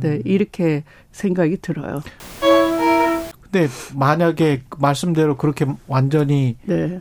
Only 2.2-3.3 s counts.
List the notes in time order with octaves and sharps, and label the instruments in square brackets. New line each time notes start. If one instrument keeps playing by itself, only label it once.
[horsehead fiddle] E4 [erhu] C#5
[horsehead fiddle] E4 [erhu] A#4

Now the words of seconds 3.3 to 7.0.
근데 만약에 말씀대로 그렇게 완전히 네.